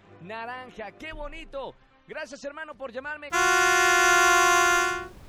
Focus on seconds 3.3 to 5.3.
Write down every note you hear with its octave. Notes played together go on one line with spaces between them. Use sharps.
F4 F#4